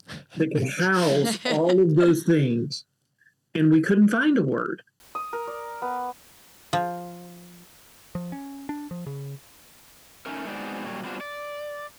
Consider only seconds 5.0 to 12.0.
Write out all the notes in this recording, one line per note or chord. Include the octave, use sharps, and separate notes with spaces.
D#6
A#4
D5
B3
F3
F3
C#4
D4
F3
C#3
A3 C#4 D#4 A#4
G#3 B3 C4 D#4 F#4 D5
A#2 F#3 G3
G3 B3 C4 D4 F4 F#4
D5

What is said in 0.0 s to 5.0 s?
that could house all of those things, and we couldn't find a word.